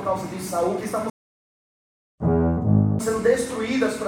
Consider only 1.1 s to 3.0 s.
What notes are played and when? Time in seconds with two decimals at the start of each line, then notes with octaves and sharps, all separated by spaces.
2.22 E2
2.62 G#1